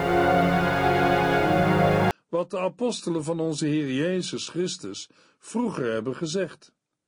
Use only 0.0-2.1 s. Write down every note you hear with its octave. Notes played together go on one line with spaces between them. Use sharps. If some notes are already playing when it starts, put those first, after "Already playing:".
Already playing: F#2 C#3 F3 F5 F#5
F5
G#5
F#5
G#2 D#3 F#3 F5
G#5